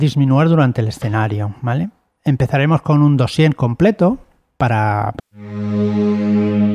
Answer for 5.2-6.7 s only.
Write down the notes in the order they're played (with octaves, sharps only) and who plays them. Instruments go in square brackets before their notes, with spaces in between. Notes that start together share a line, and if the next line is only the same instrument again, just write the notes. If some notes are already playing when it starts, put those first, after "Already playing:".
[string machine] G#2 G#3